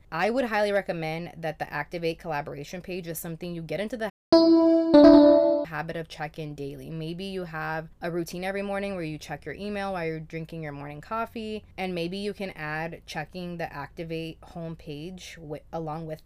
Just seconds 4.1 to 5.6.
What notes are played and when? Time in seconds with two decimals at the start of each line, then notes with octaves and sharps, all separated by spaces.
4.32 E4
4.94 D4
5.04 E4
5.13 D4